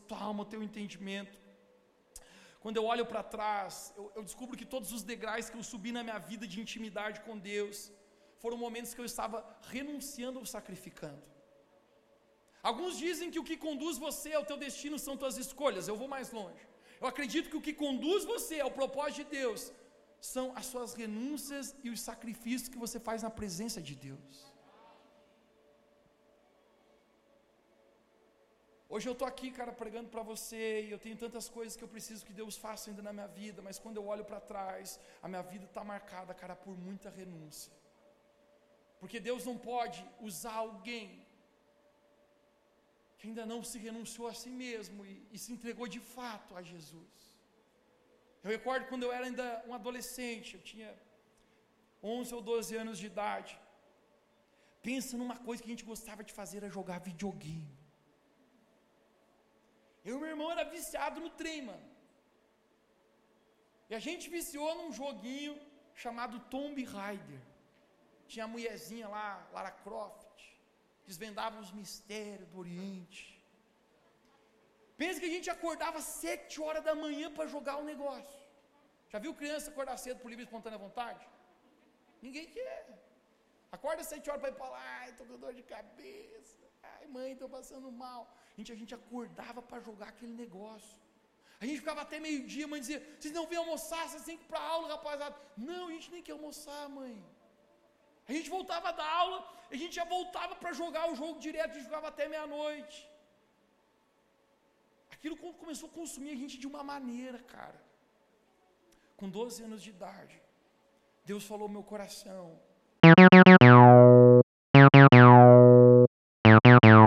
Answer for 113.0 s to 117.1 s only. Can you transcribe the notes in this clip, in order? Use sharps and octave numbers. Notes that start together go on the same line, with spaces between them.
E3
F#3
F#3
F#3
B2
C#3
C#3
B2
A2
B2
A2